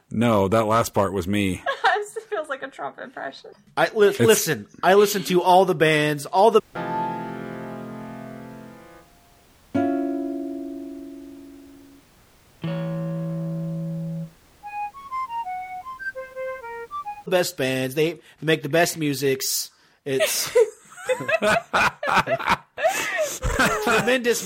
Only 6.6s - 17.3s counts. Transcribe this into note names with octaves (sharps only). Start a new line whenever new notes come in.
C3 E3 F3 A3 D#5 F5 G#5 A5
C#4 E4 F4
E3 C#5
G#5
C#6
C6
A#5
F#5
C6
G6
C5
C5
A#4
D6
G#5